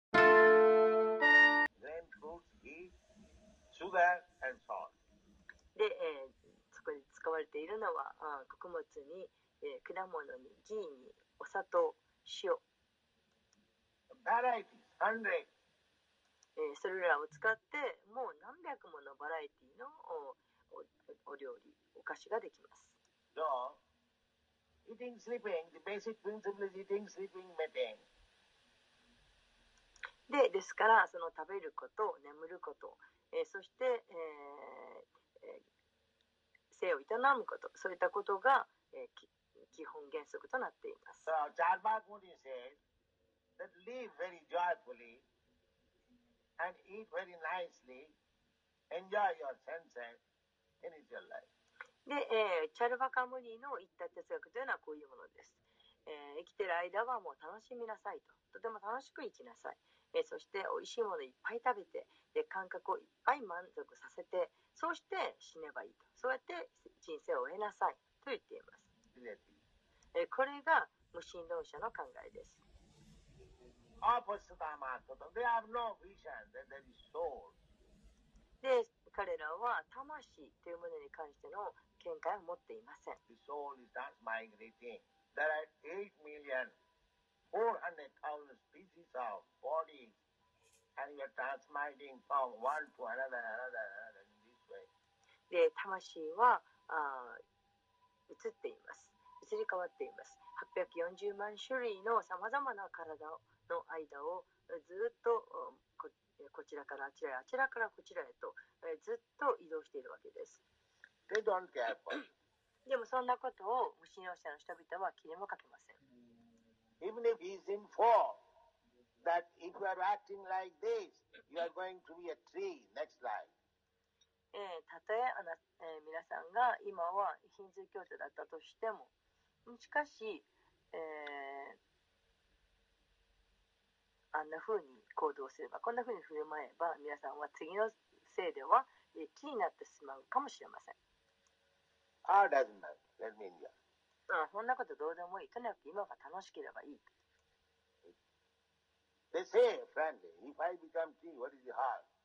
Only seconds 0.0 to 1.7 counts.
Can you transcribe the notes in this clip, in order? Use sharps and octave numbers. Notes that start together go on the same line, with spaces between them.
A3 F4 A4
D4 A#5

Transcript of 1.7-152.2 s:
全部ギで、え、そこに使われているのはあ穀物に、え、果物にギーにお砂糖塩バラエティーえ、それらを使ってもう何百ものバラエティのお,お,料理お菓子ができます。So, eating, sleeping, the basic principle is eating, sleeping, meeting. でですからその食べること眠ること、えーそして、えーえー性を営むことそういったことが、えーき基本原則となっています。So, Charvak Muni says that live very joyfully and eat very nicely, enjoy your senses, finish your life. で、えーチャルバカムニの言った哲学というのはこういうものです、えー生きてる間はもう楽しみなさいと。とても楽しく生きなさい、えーそして美味しいものいっぱい食べてで感覚をいっぱい満足させてそうして死ねばいいとそうやって人生を終えなさいと言っています.えーこれが無神論者の考えです. で彼らは魂というものに関しての見解を持っていません The soul is transmigrating. There are 8 million 400,000 species of bodies and you are transmigrating from one to another, another, another in this way. で魂はあー移っています移り変わっています 840万種類のさまざまな体 の間をずっとうんここちらからあちらへあちらからこちらへとえーずっと移動しているわけです They don't care for. でもそんなことを無神論者の人々は気にもかけません even if he's in form, that if you are acting like this, you are going to be a tree. Next slide. え、たとえあな、え、皆さんが今はヒンズー教徒だったとしてもしかし、え、あんなふうに行動すればこんなふうに振る舞えば皆さんは次のせいでは気になってしまうかもしれません。Enjoy. あそんなことどうでもいいとにかく今が楽しければいい They say, frankly, if I become tree, what is the harm?